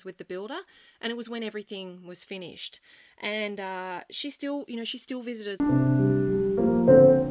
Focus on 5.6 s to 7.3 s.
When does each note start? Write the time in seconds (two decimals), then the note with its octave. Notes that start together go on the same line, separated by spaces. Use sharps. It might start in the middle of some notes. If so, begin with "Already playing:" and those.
Already playing: D4
5.69 C3
5.99 G3
6.29 G3
6.57 F3 A#3
6.88 D3 C4